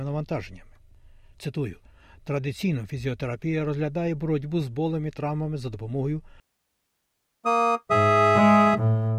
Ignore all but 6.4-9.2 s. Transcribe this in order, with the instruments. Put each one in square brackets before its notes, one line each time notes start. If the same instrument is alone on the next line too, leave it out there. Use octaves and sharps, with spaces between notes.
[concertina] A#3 D#6
[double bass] G#2 [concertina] G#4 E5 D#6
[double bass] G#3
A2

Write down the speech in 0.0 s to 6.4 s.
навантаженнями. Цитую. Традиційно фізіотерапія розглядає боротьбу з болем і травмами за допомогою